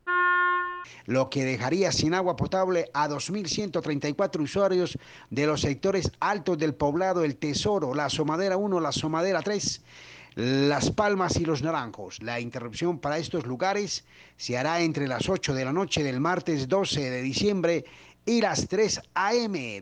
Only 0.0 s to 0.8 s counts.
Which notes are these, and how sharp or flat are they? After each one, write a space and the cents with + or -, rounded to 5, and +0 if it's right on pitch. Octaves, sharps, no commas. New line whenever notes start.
F4 +40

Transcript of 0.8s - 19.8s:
lo que dejaría sin agua potable a 2.134 usuarios de los sectores altos del poblado El Tesoro, la Somadera 1, la Somadera 3. Las Palmas y Los Naranjos. La interrupción para estos lugares se hará entre las 8 de la noche del martes 12 de diciembre y las 3 a.m.